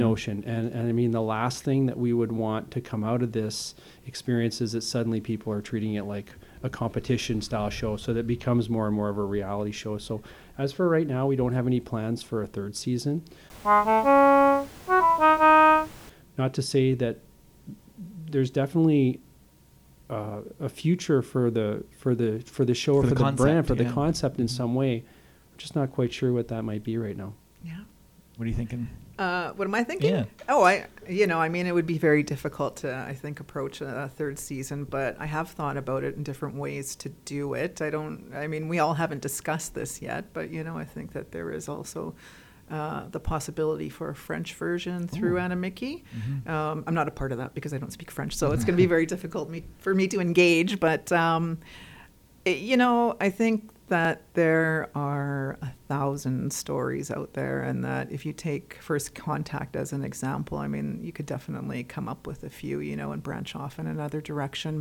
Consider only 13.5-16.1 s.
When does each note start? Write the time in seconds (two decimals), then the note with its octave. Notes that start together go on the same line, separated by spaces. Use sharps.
13.66 G#3
13.86 A3
14.05 C#4
14.89 F#4
15.01 E4
15.20 D#4
15.39 D#4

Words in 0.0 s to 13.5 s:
notion, and and I mean, the last thing that we would want to come out of this experience is that suddenly people are treating it like a competition style show, so that it becomes more and more of a reality show. So, as for right now, we don't have any plans for a third season.